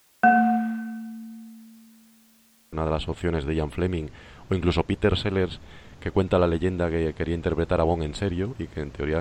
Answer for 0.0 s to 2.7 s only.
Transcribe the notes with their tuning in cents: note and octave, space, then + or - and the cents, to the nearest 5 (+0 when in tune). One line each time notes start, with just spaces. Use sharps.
A3 +35